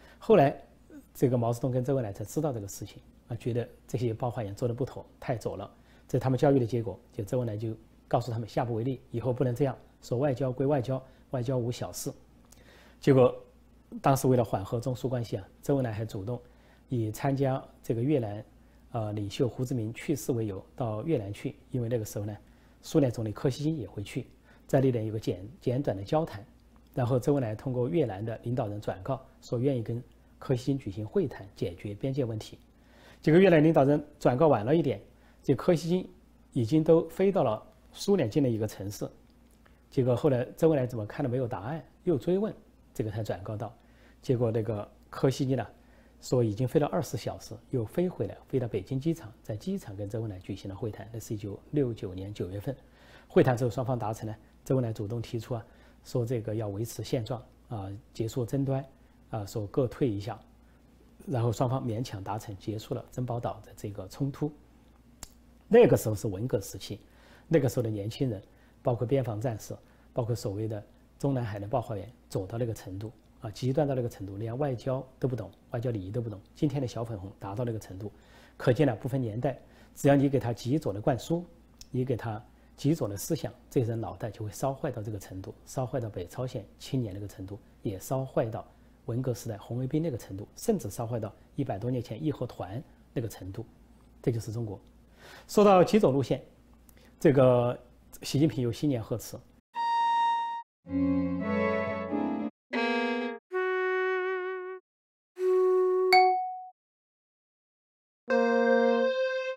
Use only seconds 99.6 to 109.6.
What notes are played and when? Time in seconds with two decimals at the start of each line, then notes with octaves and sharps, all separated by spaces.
99.75 A#5
100.87 F2 C#4 C5
101.43 F#2 G#3 A4 B4 C#5 E5
102.09 A3 A#3 C4 D4 E4 G#4
102.73 A#3 B3 G#4
103.52 F#4
105.38 F#4
106.13 F#5
108.30 A#3 C5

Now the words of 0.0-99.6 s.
后来，这个毛泽东跟周恩来才知道这个事情啊，觉得这些报话员做的不妥，太左了。这是他们教育的结果。就周恩来就告诉他们下不为例，以后不能这样说。外交归外交，外交无小事。结果当时为了缓和中苏关系啊，周恩来还主动以参加这个越南呃，领袖胡志明去世为由到越南去，因为那个时候呢，苏联总理柯西金也会去，在那边有个简简短的交谈，然后周恩来通过越南的领导人转告说愿意跟柯西金举行会谈，解决边界问题。结果越南领导人转告晚了一点，这柯西金已经都飞到了苏联境内一个城市，结果后来周恩来怎么看都没有答案，又追问，这个才转告到，结果那个柯西金呢？说已经飞了二十小时，又飞回来，飞到北京机场，在机场跟周恩来举行了会谈。那是一九六九年九月份，会谈之后双方达成呢，周恩来主动提出啊，说这个要维持现状啊，结束争端啊，说各退一下，然后双方勉强达成，结束了珍宝岛的这个冲突。那个时候是文革时期，那个时候的年轻人，包括边防战士，包括所谓的中南海的报话员，走到那个程度。啊，极端到那个程度，连外交都不懂，外交礼仪都不懂。今天的小粉红达到那个程度，可见了不分年代，只要你给他极左的灌输，你给他极左的思想，这人脑袋就会烧坏到这个程度，烧坏到北朝鲜青年那个程度，也烧坏到文革时代红卫兵那个程度，甚至烧坏到一百多年前义和团那个程度。这就是中国。说到极左路线，这个习近平有新年贺词，